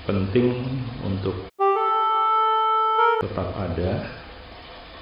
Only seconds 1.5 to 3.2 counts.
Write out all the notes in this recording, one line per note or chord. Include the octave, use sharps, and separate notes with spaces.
G4
A4
A#4